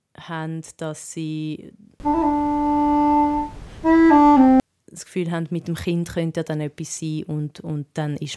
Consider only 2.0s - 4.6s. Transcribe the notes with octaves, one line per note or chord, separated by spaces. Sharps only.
D4
E4
D4
E4
D4
C4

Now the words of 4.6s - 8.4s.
das Gefühl haben, mit dem Kind könnte ja dann etwas sein und, und dann ist